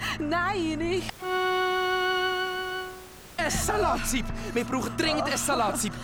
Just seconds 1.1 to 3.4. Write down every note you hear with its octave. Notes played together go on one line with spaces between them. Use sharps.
F#4 F#6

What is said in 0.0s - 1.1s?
Nein, nicht.